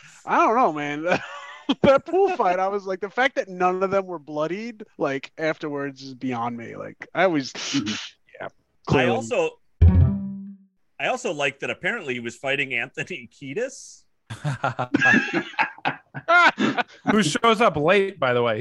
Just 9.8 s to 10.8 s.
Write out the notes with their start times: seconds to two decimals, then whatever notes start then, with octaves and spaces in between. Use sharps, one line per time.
9.81 E2
9.88 F#3
9.94 F2
10.01 C3
10.07 G3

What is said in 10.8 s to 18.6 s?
I also like that. Apparently, he was fighting Anthony Kiedis. Who shows up late, by the way?